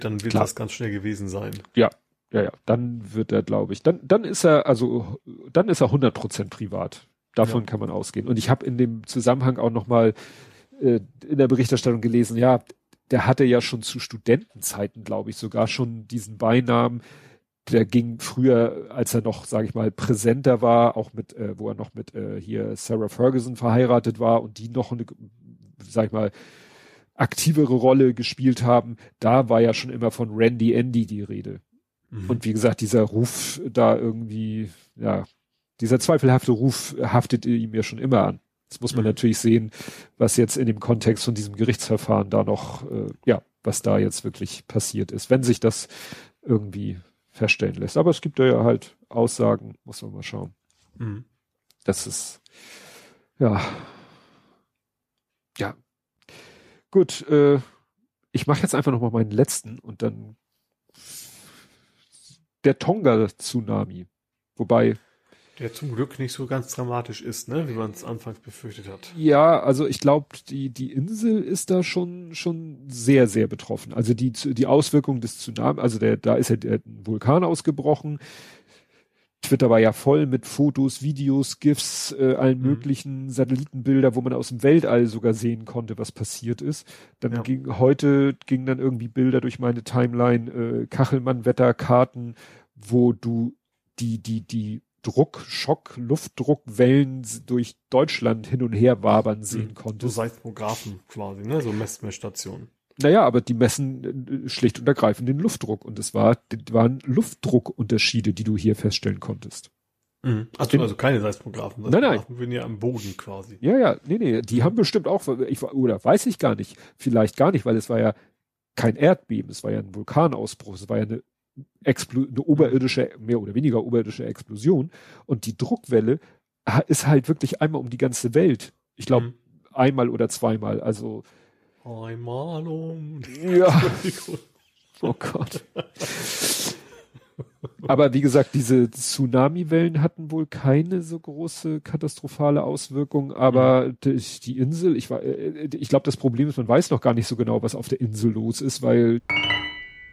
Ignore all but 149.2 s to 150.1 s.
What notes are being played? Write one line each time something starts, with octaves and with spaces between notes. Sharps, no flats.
C#7
F7
F#7
B6